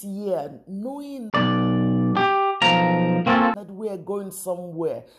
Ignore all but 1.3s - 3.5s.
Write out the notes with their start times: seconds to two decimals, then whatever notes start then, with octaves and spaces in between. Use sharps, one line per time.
1.34 B1 D5
2.17 G4
2.62 B1 F3 A#4 A#5
3.27 A#3 C4 C#4 F4 A4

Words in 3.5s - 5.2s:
that we are going somewhere.